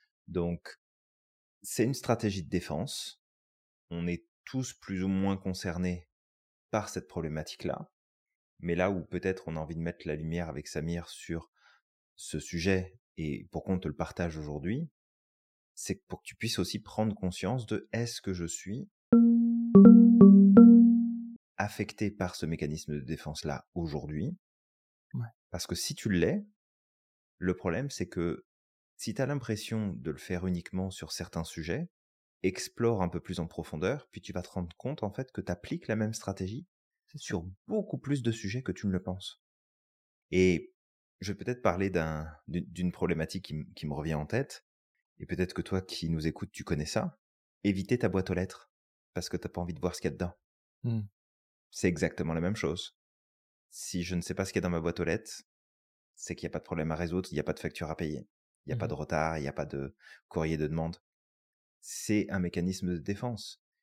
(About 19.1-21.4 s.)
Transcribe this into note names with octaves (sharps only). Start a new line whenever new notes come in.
A#3
G3
A#3
G3
A#3